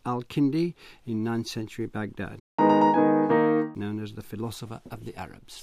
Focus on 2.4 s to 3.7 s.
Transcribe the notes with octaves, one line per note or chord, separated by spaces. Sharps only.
D#3 G#3 B3 D#4 A#5
A#5
A#5
D#3 G#3 B3 D#4 G#5
D#3 A#3 D#4